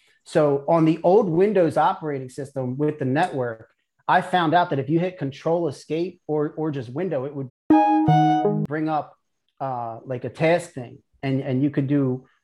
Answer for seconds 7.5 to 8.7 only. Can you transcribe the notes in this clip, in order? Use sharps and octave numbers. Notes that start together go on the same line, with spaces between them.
D#4 G#5
D#3 F#5
G#3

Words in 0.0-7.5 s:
So on the old Windows operating system with the network, I found out that if you hit control escape or or just window, it would